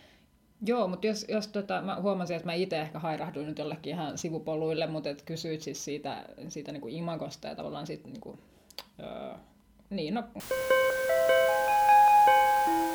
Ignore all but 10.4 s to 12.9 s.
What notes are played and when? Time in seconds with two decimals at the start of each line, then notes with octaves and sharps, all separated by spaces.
10.51 C5
10.70 C5
10.90 C5
11.09 E5
11.29 C5
11.48 G#5
11.68 G#5
11.89 G#5
12.08 G#5
12.27 C5
12.47 G#5
12.67 E4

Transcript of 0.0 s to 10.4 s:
Joo, mutta jos, jos tota, mä huomasin, että mä itse ehkä hairahduin nyt jollekin ihan sivupoluille, mutta et kysyit siis siitä, siitä niin kuin imagosta ja tavallaan siitä niin kuin, öö, niin, no,